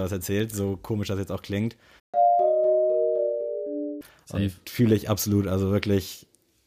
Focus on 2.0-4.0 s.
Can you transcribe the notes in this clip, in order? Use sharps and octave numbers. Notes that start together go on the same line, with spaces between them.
D5 F5
F#4 D#5
F#4 D#5
A#4
D5
G#4
D4